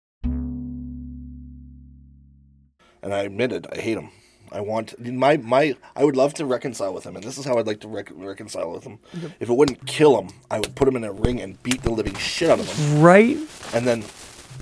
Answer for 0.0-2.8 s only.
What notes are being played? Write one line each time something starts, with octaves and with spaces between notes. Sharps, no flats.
C#2 B3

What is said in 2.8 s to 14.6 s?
and I admit it. I hate him. I want my my. I would love to reconcile with him, and this is how I'd like to rec- reconcile with him. If it wouldn't kill him, I would put him in a ring and beat the living shit out of him, Right? and then